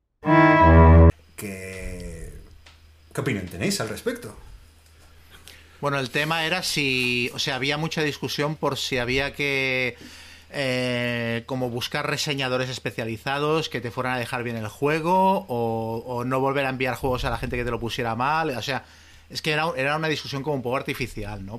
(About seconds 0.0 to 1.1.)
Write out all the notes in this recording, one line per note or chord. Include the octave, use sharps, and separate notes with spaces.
D#3 E4
E2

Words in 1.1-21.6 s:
qué, qué opinión tenéis al respecto. Bueno, el tema era si, o sea, había mucha discusión por si había que eh, como buscar reseñadores especializados que te fueran a dejar bien el juego o, no volver a enviar juegos a la gente que te lo pusiera mal. O sea, es que era, era una discusión como un poco artificial, ¿no?